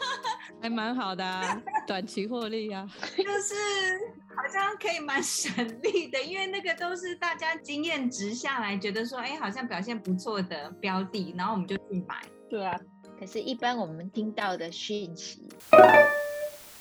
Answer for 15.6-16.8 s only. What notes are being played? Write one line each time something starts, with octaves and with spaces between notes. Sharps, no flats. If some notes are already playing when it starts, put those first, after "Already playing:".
D#5
F#4
A#5
A5
D5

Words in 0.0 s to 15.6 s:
还蛮好的、啊，短期获利啊。就是好像可以蛮省力的，因为那个都是大家经验值下来，觉得说，哎，好像表现不错的标的，然后我们就去买。对啊，可是，一般我们听到的讯息，